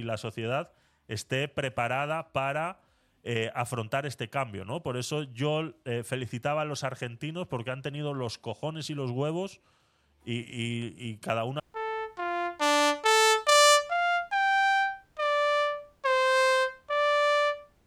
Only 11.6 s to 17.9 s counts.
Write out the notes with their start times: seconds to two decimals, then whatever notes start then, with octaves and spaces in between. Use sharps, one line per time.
11.75 A4
12.18 F4
12.61 D4
13.04 A4
13.47 D5
13.90 F5
14.32 G5
15.19 D5
16.05 C5
16.90 D5